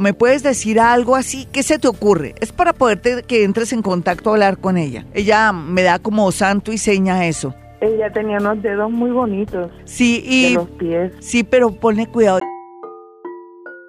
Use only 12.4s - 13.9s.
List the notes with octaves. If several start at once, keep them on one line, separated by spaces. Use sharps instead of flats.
F4 G5
A4
F4
C5